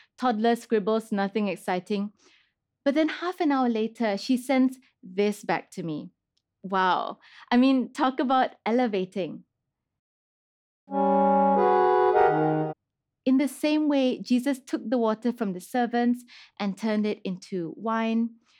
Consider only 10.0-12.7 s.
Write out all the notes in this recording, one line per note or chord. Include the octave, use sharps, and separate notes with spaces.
G3 C#4
F#4 G#4 B4
G4 G#4 A#4 D#5 F#5
D#3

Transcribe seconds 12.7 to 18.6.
In the same way, Jesus took the water from the servants and turned it into wine.